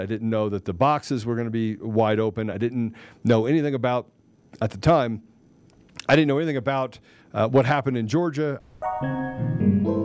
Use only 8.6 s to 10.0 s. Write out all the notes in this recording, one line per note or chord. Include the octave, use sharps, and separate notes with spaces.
D#5 F#5 A#5 C#6
C#3 C4 G#6
A#2 D#3 F3
G2 G3 G#3 A#3
E4 A4 B4 C5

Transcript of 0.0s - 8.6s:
I didn't know that the boxes were going to be wide open. I didn't know anything about, at the time, I didn't know anything about uh, what happened in Georgia.